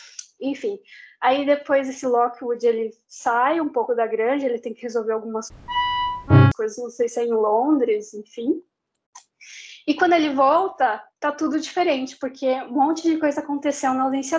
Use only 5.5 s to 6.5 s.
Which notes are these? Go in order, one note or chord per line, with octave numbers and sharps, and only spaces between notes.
B5
G#2 C3 C#4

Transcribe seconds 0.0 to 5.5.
Enfim, aí depois esse Lockwood ele sai um pouco da granja, ele tem que resolver algumas